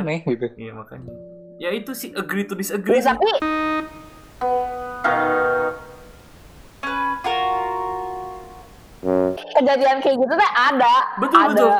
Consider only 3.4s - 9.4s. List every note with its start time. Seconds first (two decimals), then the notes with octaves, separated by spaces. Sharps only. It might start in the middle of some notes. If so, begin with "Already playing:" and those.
3.42 D#4
4.41 B3
5.04 B2 D#3 D#4 F5
6.83 C#4 B4
7.24 F4 F#4 A#4
9.04 F#2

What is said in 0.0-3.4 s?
aneh gitu iya makanya ya itu sih agree to disagree Ya, tapi